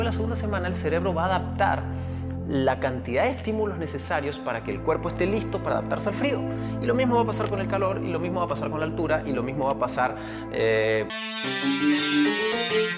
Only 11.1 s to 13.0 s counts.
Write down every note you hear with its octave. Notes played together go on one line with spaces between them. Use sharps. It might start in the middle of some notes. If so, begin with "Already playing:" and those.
Already playing: A3
C3 G3 C4
C#3 C#4
D3 D4
F#3
D3 G3 D4
D3 D4
F#3 G#3 G#4
A3 A4
F3 A#3 A#4
F3 A3 A4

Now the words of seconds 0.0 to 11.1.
la segunda semana el cerebro va a adaptar la cantidad de estímulos necesarios para que el cuerpo esté listo para adaptarse al frío. Y lo mismo va a pasar con el calor, y lo mismo va a pasar con la altura, y lo mismo va a pasar eh,